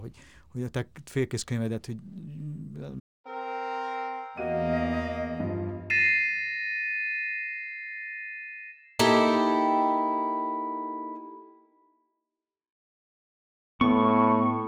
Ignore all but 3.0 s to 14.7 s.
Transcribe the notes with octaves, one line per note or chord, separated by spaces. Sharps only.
C4 A#4
E2 A#3 F#4 D#5 D#7
G2 F3
A6 A#6 C7 D#7 E7
A#3 D#4 E4 G4 A4 G5
A2 B3 C#6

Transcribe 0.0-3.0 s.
hogy, hogy a te félkész könyvedet, hogy